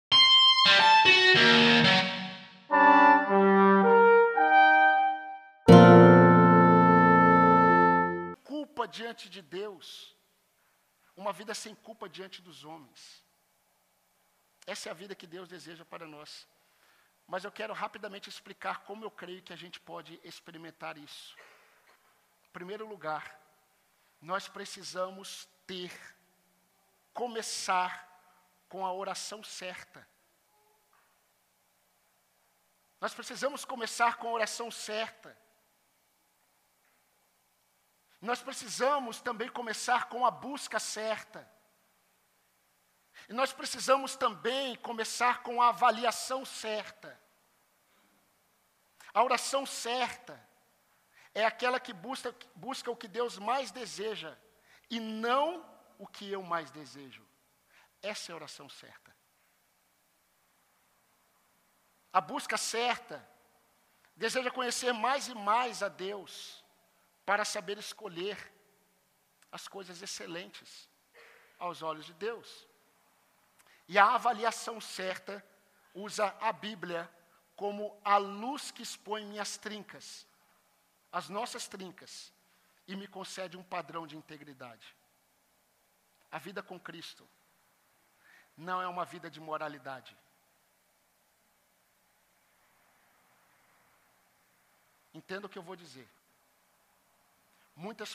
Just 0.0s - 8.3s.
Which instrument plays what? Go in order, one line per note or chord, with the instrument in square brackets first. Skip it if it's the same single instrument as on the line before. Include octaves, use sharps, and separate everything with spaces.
[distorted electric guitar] C6
G3
A5
F#4
D#2
F#3
[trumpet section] G3 C#4 D4 A5 B5
G3
A#4
D#4 G5
[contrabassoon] F2 [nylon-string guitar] A#2 F4 [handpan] F3 B3 A#4 [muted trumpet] A4